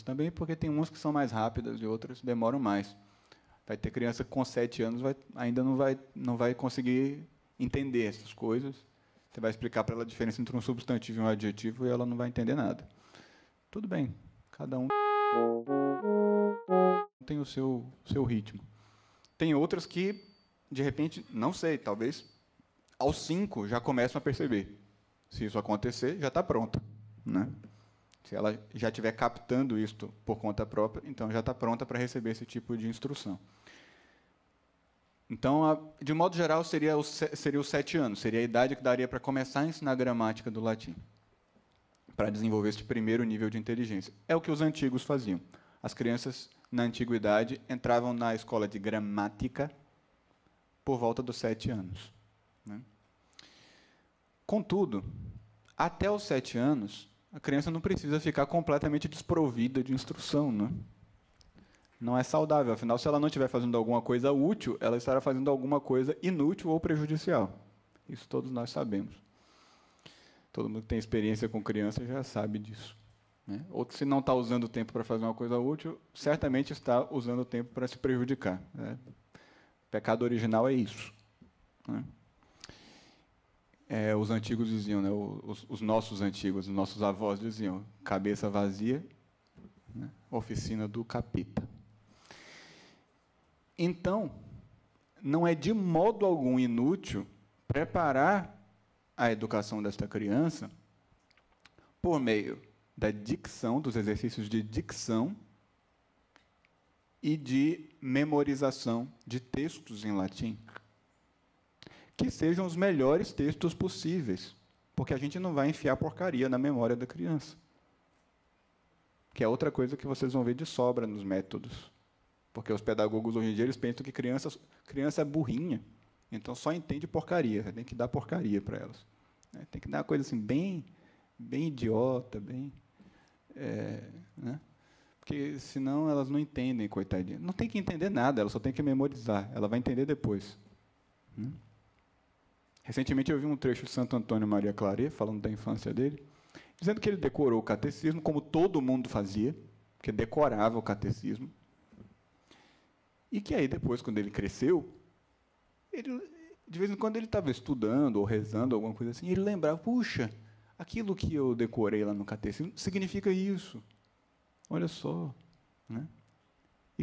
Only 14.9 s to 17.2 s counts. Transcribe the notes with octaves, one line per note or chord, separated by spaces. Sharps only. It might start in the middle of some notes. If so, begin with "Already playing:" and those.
Already playing: G#4
A#2
C#3 F#4
G#3 A#4
F#3 G#4